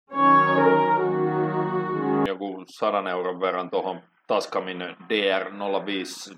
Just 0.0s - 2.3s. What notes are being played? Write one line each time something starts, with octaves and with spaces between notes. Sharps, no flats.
D#3 F#3 C#4 C#5
A#4
D#3 F#3 A#3 F#4
D#3 G#3 C#4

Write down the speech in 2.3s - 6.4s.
joku sadan euron verran tuohon Tascamin DR05